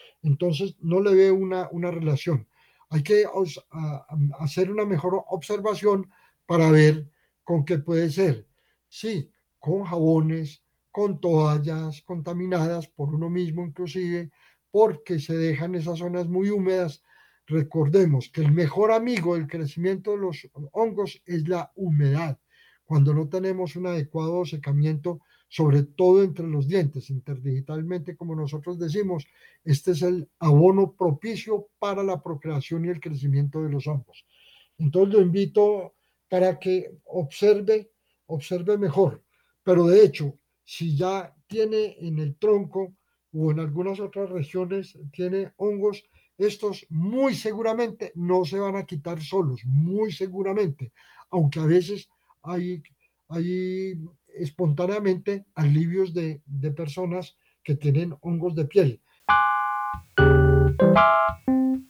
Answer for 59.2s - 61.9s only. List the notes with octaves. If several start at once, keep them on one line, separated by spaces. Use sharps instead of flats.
G#5 C6 D6 F#6
D#2 C#3 G4 G#4 F#6
E3 G3 C5
E5 G#5 C6 D6 E6 F6
C4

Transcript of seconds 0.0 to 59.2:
Entonces, no le veo una, una relación. Hay que hacer una mejor observación para ver con qué puede ser. Sí, con jabones, con toallas contaminadas por uno mismo inclusive, porque se dejan esas zonas muy húmedas. Recordemos que el mejor amigo del crecimiento de los hongos es la humedad. Cuando no tenemos un adecuado secamiento, sobre todo entre los dientes, interdigitalmente, como nosotros decimos, este es el abono propicio para la procreación y el crecimiento de los hongos. Entonces lo invito para que observe, observe mejor. Pero de hecho, si ya tiene en el tronco o en algunas otras regiones, tiene hongos, estos muy seguramente no se van a quitar solos, muy seguramente, aunque a veces hay, hay espontáneamente alivios de, personas que tienen hongos de piel.